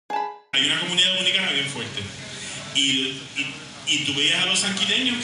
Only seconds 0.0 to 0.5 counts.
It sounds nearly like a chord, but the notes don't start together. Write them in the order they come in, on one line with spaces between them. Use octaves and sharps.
G#4 A5 B5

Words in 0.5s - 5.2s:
hay una comunidad dominicana bien fuerte. Y, y, y tú veías a los sanquiteños